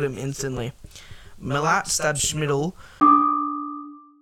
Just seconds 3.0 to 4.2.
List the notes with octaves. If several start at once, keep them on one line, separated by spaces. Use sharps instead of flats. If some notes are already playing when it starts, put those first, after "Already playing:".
D4 D6 D#6